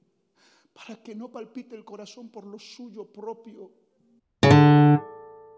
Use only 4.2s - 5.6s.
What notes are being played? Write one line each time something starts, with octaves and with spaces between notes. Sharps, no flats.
C#3
D3